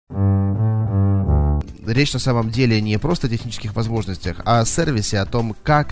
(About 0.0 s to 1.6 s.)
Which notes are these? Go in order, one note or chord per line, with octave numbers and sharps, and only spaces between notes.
G2
A2
G2
D2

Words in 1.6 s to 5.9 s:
речь на самом деле не просто о технических возможностях, а о сервисе, о том, как